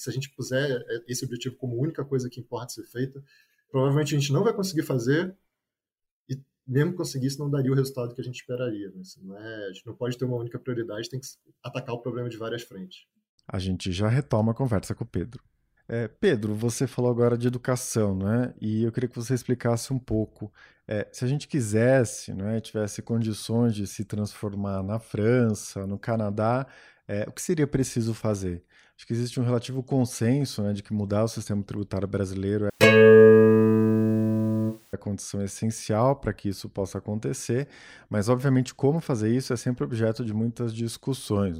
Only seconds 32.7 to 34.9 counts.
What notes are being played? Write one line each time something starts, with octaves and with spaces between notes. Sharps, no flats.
A2 C#5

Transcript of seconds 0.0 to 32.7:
Se a gente puser é, esse objetivo como única coisa que importa ser feita, provavelmente a gente não vai conseguir fazer, e mesmo conseguisse, não daria o resultado que a gente esperaria. Né? Assim, não é, a gente não pode ter uma única prioridade, tem que atacar o problema de várias frentes. A gente já retoma a conversa com o Pedro. É, Pedro, você falou agora de educação, né? E eu queria que você explicasse um pouco. É, se a gente quisesse, né, tivesse condições de se transformar na França, no Canadá, é, o que seria preciso fazer? Acho que existe um relativo consenso né, de que mudar o sistema tributário brasileiro é